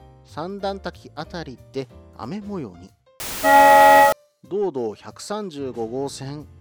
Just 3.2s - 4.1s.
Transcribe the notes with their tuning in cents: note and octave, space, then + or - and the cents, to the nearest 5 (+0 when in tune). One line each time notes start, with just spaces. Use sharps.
C#4 +20 D#5 +45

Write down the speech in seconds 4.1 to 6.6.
道道135号線、